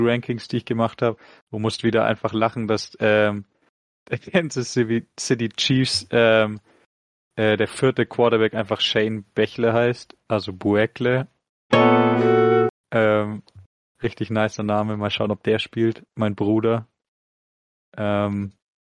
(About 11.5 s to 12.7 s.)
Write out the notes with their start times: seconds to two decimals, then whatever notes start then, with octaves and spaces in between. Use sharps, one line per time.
11.73 A#2 B3 A4 C#5 D#5
12.18 F#4 A4